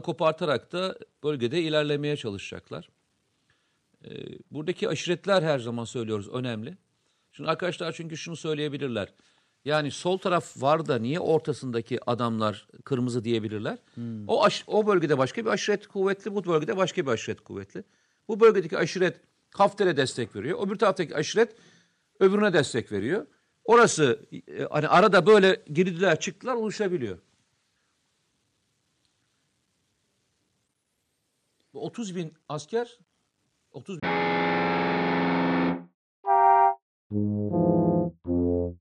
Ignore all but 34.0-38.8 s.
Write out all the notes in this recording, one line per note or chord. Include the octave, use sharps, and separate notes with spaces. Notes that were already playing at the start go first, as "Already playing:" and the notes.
F2 G#4
G4 F5 G5 A#5
G#2
E2 G#2 E3 F3
F2